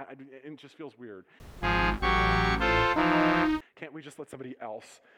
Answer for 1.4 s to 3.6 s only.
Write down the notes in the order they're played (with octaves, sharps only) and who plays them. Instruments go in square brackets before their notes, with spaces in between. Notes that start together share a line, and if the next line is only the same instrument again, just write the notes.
[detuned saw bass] G#1 [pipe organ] F3 G#4
[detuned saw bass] A1 [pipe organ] F#3 G4 C#6
[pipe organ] F4 A4 C5
[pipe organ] E3 F3 [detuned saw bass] D#4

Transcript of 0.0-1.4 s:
I, I, it just feels weird.